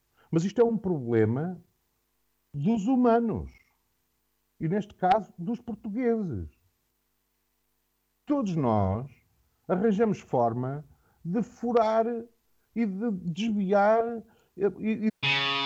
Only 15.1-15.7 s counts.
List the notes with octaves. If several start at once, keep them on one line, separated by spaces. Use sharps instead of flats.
C#3